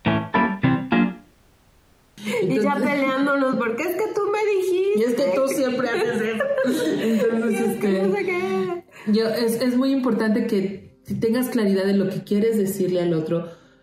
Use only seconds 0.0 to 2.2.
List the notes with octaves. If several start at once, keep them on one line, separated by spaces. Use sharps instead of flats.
A2 E3 A3 C#4
G3 A#3 C#4 E4 A4
C3 E3 G3 C4
F#3 A#3 D4 F4 G#4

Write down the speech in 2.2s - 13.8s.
y ya peleándonos, porque es que tú me dijiste. Y es que tú siempre haces eso. Entonces, es que, no sé qué. Yo, es, es muy importante que tengas claridad de lo que quieres decirle al otro